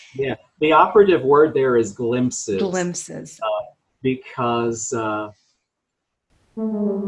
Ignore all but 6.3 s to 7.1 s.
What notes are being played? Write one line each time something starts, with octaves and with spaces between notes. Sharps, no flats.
A3
G#3
G3